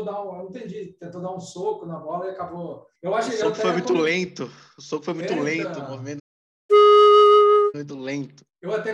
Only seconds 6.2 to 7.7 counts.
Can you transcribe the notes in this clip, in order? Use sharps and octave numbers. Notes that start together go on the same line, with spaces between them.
G#4